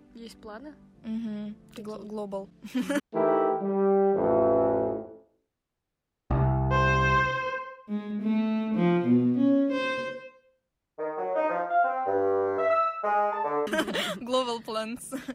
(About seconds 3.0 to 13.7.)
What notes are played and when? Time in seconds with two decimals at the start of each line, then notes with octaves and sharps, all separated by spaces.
3.14 E3 A3 D#4 E4 G4 A#4
3.61 G3
4.15 A1 F2 E3
6.31 C2
6.71 C5
7.89 G#3
8.22 A3
8.74 F3
9.05 B2
9.38 C#4
9.72 C5
10.99 D#3
11.18 F#3
11.36 D#4
11.50 F3
11.70 F5
11.84 C4
12.06 G2
12.59 E5
12.71 E6
13.04 G#3
13.32 A5
13.44 D3